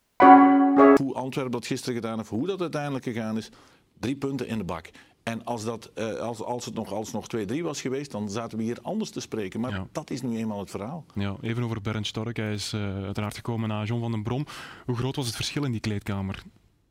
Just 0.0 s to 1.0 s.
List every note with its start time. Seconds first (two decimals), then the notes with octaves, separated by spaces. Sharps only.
0.20 C#4 F#4 C#5 F#5 B5
0.76 C#4 G#4 C#5 E5